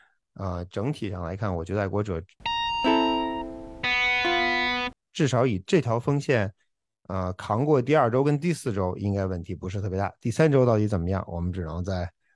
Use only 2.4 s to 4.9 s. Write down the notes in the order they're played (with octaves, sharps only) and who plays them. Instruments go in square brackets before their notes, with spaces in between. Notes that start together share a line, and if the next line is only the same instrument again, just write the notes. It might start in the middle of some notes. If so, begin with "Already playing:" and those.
[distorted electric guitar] A#5
[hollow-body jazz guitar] C4 E4 A4
[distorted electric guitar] B3
[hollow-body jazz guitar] F4